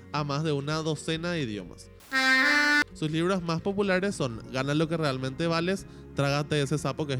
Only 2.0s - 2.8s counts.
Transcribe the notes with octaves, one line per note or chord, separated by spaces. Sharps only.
C4
D4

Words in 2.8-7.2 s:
Sus libros más populares son Gana lo que realmente vales, Trágate ese sapo, que es